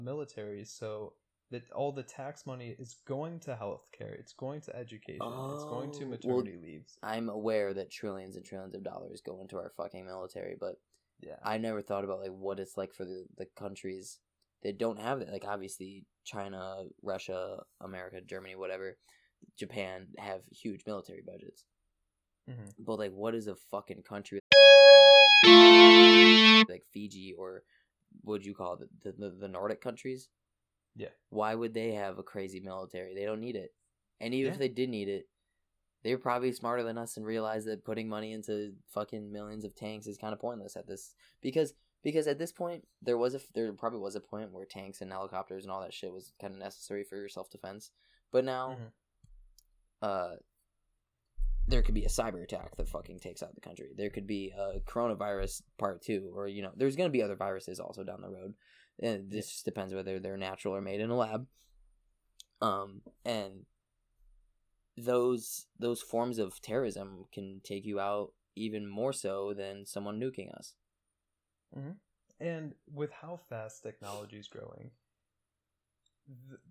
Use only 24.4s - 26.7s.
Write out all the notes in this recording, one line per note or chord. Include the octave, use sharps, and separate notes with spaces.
C#5 G#5
A3 F4 A4